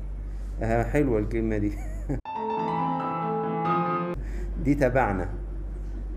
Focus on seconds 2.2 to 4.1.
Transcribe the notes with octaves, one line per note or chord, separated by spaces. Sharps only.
A5
A3 A#5
A5
E3 A#5
B5
C4
E3 E6
A3
E3
F3 D#6
F3